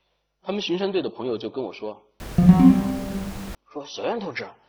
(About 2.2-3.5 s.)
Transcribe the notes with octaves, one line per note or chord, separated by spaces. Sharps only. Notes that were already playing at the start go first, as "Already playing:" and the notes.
F3
F#3
C4
G3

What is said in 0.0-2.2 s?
他们巡山队的朋友就跟我说